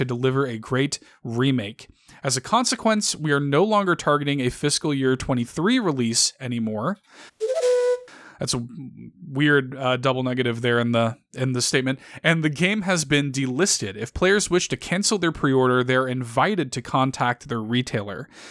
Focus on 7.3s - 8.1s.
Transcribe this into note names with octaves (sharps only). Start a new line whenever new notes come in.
A4
C5
E5
B4